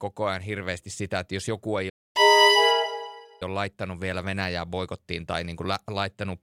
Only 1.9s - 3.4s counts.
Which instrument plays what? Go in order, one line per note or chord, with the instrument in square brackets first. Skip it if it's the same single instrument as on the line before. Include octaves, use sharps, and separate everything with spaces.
[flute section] G#4 D#5 A#5 [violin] B5
[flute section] A#4 E5 G#5